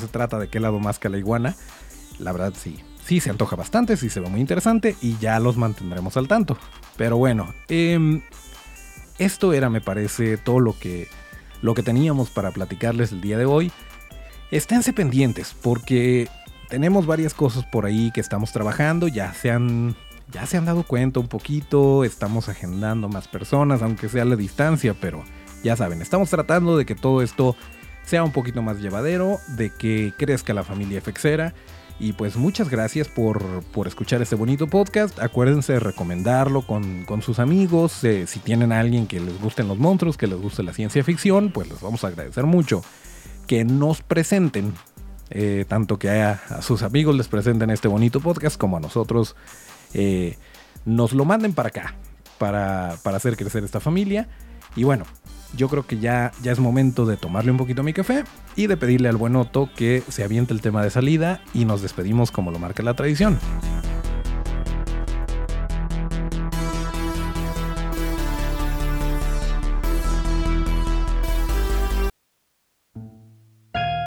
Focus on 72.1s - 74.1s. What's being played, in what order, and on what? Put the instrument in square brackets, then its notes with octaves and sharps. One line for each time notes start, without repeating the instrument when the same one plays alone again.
[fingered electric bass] A2
[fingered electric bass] D2 A#2 D#3 [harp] F5 G#6 D#7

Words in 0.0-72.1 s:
se trata, de qué lado más que la iguana. La verdad sí, sí se antoja bastante, sí se ve muy interesante y ya los mantendremos al tanto. Pero bueno, em, esto era me parece todo lo que lo que teníamos para platicarles el día de hoy. Esténse pendientes porque tenemos varias cosas por ahí que estamos trabajando, ya se han ya se han dado cuenta un poquito, estamos agendando más personas, aunque sea a la distancia, pero ya saben, estamos tratando de que todo esto sea un poquito más llevadero, de que crezca la familia FXera y pues muchas gracias por, escuchar este bonito podcast. Acuérdense de recomendarlo con, sus amigos. Eh, si tienen a alguien que les gusten los monstruos, que les guste la ciencia ficción, pues les vamos a agradecer mucho que nos presenten. Eh, tanto que a, sus amigos les presenten este bonito podcast como a nosotros eh, nos lo manden para acá, para, para hacer crecer esta familia. Y bueno, yo creo que ya, ya es momento de tomarle un poquito a mi café y de pedirle al buen Otto que se aviente el tema de salida y nos despedimos como lo marca la tradición.